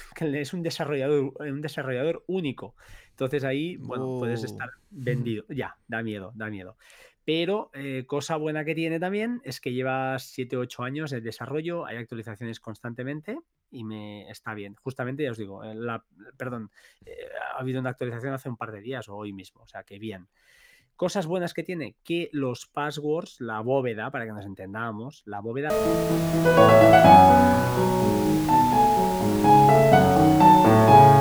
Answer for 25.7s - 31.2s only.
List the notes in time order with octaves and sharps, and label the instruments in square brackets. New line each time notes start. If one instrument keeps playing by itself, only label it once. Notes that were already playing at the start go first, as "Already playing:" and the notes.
Already playing: [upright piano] A3 D#5
E3
E3
E3
B4
A2 C#5
E5
E3 E5
F#5
F#2 G#5
B3
B2
F#3
G#2
D#3
B2 A5
A3 G#5
F#3
G#2
C#3 G#5
A3 E5
F#2 F#5
D#3
F#3 A5
A2
C#3 G#5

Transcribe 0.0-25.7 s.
que es un desarrollador, un desarrollador único. Entonces ahí, bueno, puedes estar vendido. Ya, da miedo, da miedo. Pero eh, cosa buena que tiene también es que lleva 7 o 8 años de desarrollo, hay actualizaciones constantemente y me está bien. Justamente ya os digo, eh, la, perdón, ha habido una actualización hace un par de días o hoy mismo, o sea que bien. Cosas buenas que tiene, que los passwords, la bóveda, para que nos entendamos, la bóveda